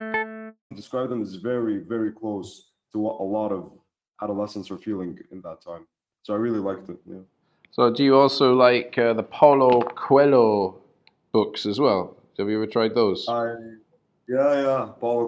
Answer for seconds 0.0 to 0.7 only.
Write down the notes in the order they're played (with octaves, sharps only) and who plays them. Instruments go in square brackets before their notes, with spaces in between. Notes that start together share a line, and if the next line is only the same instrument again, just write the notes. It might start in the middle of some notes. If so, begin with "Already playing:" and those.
Already playing: [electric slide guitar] A3
A4